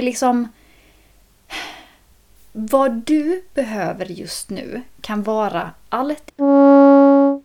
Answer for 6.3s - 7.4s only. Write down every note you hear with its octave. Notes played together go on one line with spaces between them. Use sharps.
C#4